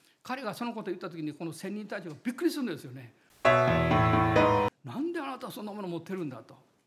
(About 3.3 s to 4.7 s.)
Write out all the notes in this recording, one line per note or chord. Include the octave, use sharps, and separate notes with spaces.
B2 C#5 E5
E2
A2
A2
G#2 B4 D#5